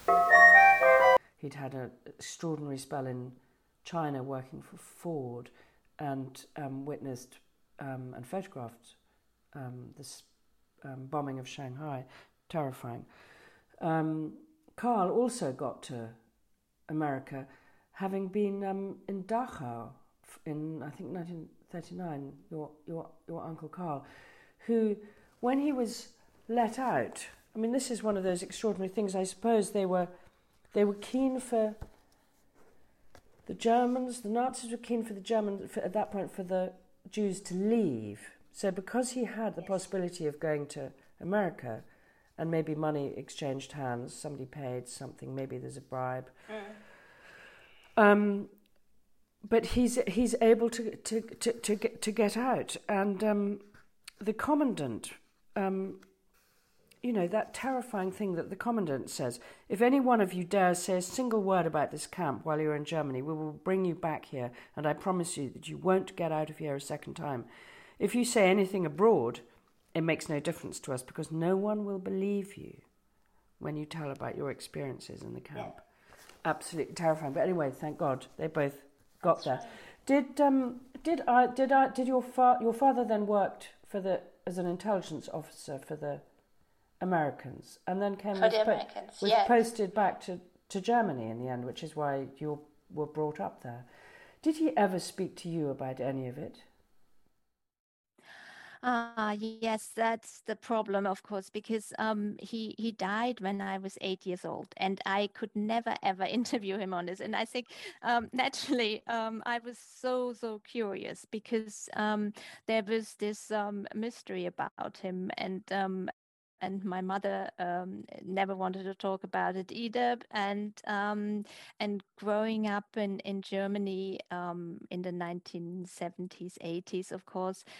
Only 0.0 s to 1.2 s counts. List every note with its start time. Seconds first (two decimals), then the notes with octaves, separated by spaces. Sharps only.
0.08 G4 A#4 F5
0.30 D#5 F5 C#6 A#6
0.54 G5
0.81 C5 E5 D6
1.00 C5 F#5 B5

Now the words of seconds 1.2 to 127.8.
He'd had an extraordinary spell in China working for Ford and um, witnessed um, and photographed um, this um, bombing of Shanghai, terrifying. Um, Karl also got to America, having been in Dachau in I think 1939. Your your your uncle Karl, who when he was let out, I mean this is one of those extraordinary things. I suppose they were they were keen for the Germans, the Nazis were keen for the Germans at that point for the Jews to leave. So because he had the possibility of going to America, and maybe money exchanged hands, somebody paid something, maybe there's a bribe. Mm. Um, but he's he's able to to to to get, to get out, and um, the commandant um, you know, that terrifying thing that the commandant says if any one of you dares say a single word about this camp while you're in Germany, we will bring you back here, and I promise you that you won't get out of here a second time. If you say anything abroad, it makes no difference to us because no one will believe you when you tell about your experiences in the camp. Yeah. Absolutely terrifying. But anyway, thank God they both got That's there. Right. Did um did I did I did your fa- your father then worked for the as an intelligence officer for the Americans and then came for was, the Americans, po- was yes. posted back to, to Germany in the end, which is why you were brought up there. Did he ever speak to you about any of it? Ah, uh, yes, that's the problem, of course, because um, he he died when I was eight years old, and I could never ever interview him on this. And I think um, naturally, um, I was so so curious because um, there was this um, mystery about him, and um, and my mother um, never wanted to talk about it either. And um, and growing up in in Germany um, in the 1970s, 80s, of course,